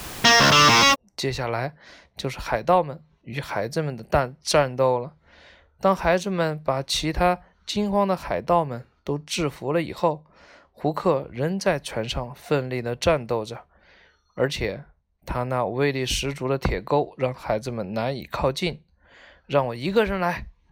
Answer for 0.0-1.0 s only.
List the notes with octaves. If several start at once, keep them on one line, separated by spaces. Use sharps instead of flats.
A#3
C#2
D3
A#2
C#4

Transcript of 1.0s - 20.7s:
接下来就是海盗们与孩子们的战战斗了。当孩子们把其他惊慌的海盗们都制服了以后，胡克仍在船上奋力地战斗着，而且他那威力十足的铁钩让孩子们难以靠近。让我一个人来！